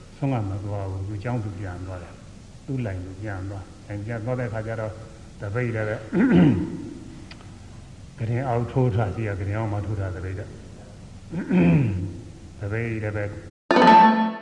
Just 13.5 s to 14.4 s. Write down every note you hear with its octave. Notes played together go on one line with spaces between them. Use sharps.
F4
B3
F3
A3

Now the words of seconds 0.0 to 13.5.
ဆုံးမမသွားဘူးသူเจ้าသူပြန်သွားတယ်သူ့လိုင်ကိုပြန်သွားအဲပြန်သွားတဲ့ခါကျတော့တပိတ်လည်းကရင်အောက်ထိုးထားစီကကရင်အောက်မှာထိုးထားတပိတ်ကတပိတ်လည်းပဲ